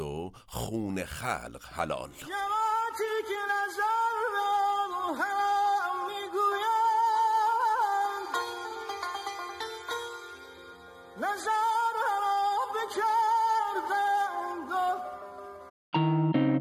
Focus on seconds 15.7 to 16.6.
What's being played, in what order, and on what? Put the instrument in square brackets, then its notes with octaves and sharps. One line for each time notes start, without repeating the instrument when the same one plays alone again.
[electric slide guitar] D#3 E4 A#5
C#3 C4 D#4